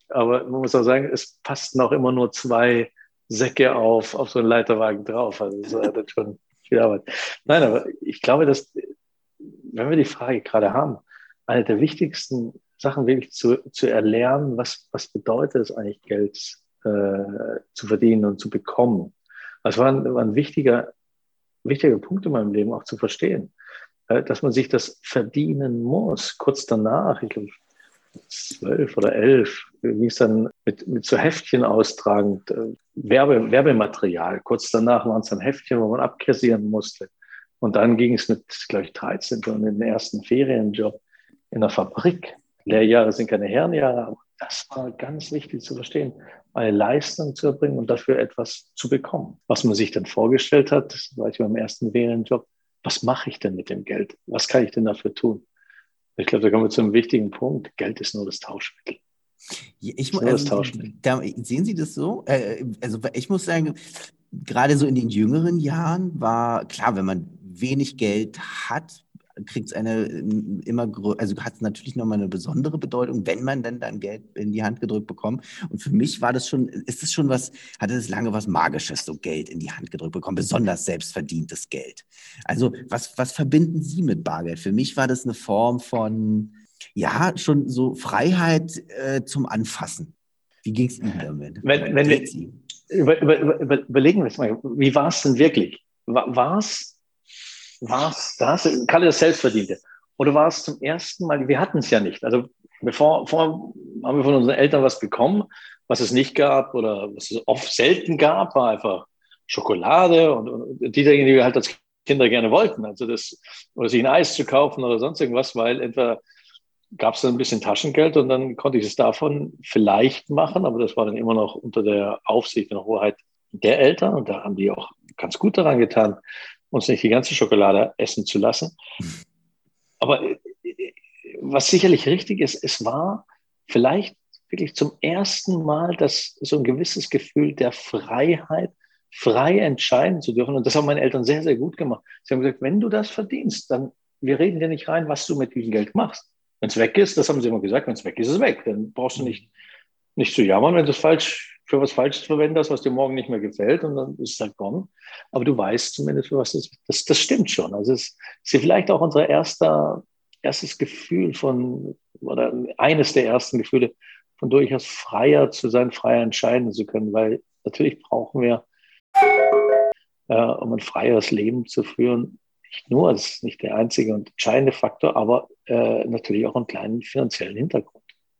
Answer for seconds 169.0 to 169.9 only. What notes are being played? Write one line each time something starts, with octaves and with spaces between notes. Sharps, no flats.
G5
G#4 F#5
C5 E5
G#4
C5 E5